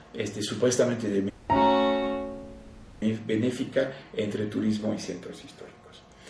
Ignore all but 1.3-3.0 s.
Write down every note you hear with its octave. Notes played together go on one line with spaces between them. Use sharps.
A3 C#4 F#4 A#5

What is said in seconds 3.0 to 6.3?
benéfica entre turismo y centros históricos.